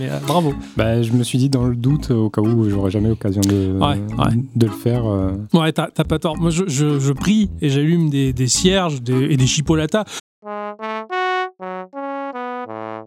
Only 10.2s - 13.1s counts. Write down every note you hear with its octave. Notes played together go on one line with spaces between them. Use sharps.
G#3
A3
F#4
F#3
C#4
B3
A2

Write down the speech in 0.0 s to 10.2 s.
Mais euh, bravo. Bah, je me suis dit dans le doute, au cas où j'aurais jamais l'occasion de, Ouais, ouais. de le faire. euh, Ouais, t'as pas tort. Moi, je, je, je prie et j'allume des, des cierges des- et des chipolatas